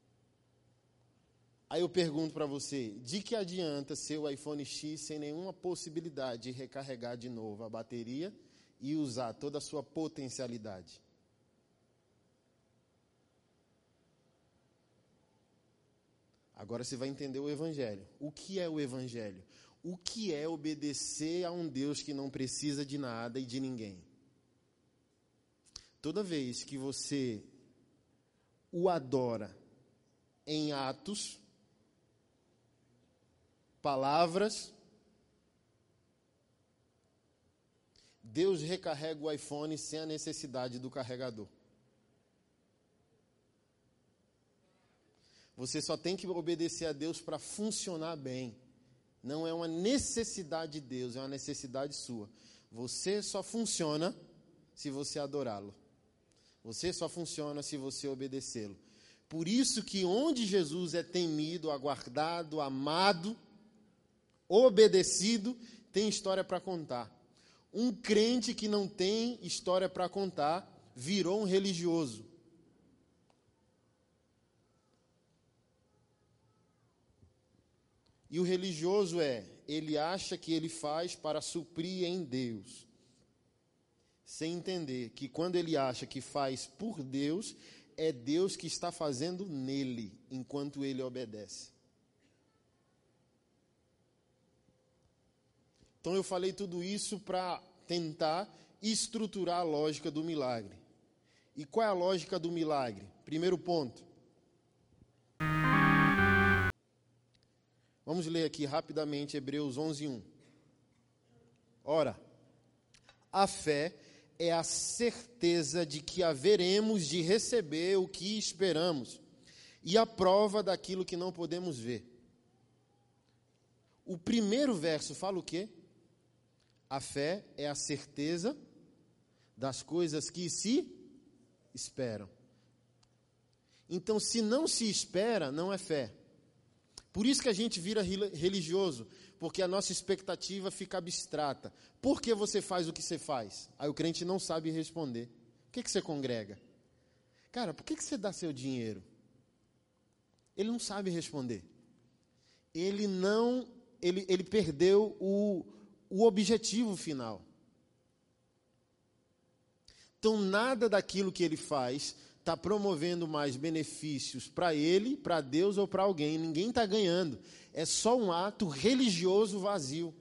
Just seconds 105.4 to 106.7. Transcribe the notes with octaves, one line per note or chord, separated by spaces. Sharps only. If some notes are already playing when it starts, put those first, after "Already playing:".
Already playing: D#3
C4
G3 C#4
F#2 G4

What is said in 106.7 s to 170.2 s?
Vamos ler aqui rapidamente Hebreus 11:1. Ora, a fé é a certeza de que haveremos de receber o que esperamos e a prova daquilo que não podemos ver. O primeiro verso fala o quê? A fé é a certeza das coisas que se esperam. Então, se não se espera, não é fé. Por isso que a gente vira religioso, porque a nossa expectativa fica abstrata. Por que você faz o que você faz? Aí o crente não sabe responder. Por que, que você congrega? Cara, por que, que você dá seu dinheiro? Ele não sabe responder. Ele não, ele, ele perdeu o, o objetivo final. Então, nada daquilo que ele faz está promovendo mais benefícios para ele, para Deus ou para alguém. Ninguém está ganhando. É só um ato religioso vazio.